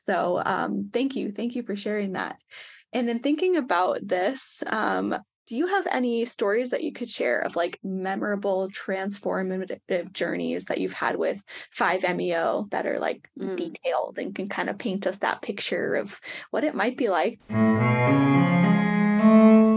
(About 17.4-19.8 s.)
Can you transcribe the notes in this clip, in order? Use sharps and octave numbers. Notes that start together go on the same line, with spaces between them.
A2
B2
C#3
F3
G#3
A3